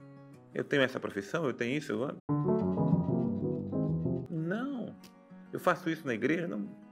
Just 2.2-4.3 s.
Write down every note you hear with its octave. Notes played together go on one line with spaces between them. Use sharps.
D3
F#3 A3
F#2
C#3 E3 G#3 B3
F2
C3 F3 A#3
G2
D3 F#3 B3 E4
G2
D#3 G#3 C4 E4
E2
C3 F3